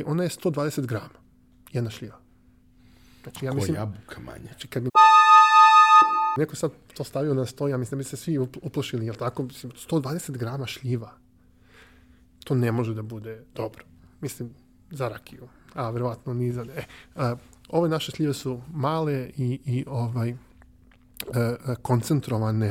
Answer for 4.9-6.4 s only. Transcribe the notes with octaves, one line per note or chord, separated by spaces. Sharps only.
A5 D#6